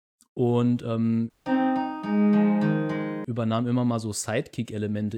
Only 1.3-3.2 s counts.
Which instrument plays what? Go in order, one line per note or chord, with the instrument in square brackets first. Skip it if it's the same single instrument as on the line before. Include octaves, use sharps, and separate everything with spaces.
[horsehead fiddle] C4 [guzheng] D#4
[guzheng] D#4
[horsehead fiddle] G#3 [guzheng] D#4
[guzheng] F3
D#3
G#3